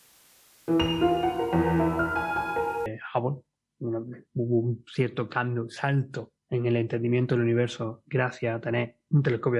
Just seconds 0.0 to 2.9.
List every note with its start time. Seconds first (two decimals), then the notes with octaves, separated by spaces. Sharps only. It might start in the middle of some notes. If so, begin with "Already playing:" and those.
0.68 E3
0.80 F7
1.01 F4
1.23 F#5
1.39 A#4
1.53 E2
1.79 E4
1.99 F6
2.16 G#5
2.36 G#5
2.56 A#4